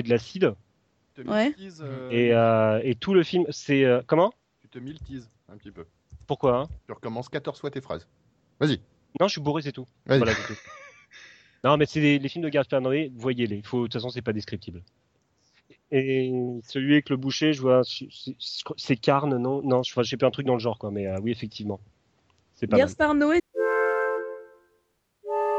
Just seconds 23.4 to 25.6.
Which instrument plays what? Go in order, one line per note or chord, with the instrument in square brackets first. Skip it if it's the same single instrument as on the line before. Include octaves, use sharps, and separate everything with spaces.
[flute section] F4 A4 C5
G#4 D5 A5